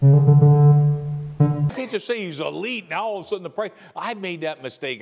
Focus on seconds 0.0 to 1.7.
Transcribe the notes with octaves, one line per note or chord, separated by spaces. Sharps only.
C#3
D3
D3
D3
D3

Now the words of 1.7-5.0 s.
I can't just say he's elite. Now all of a sudden the price. I made that mistake.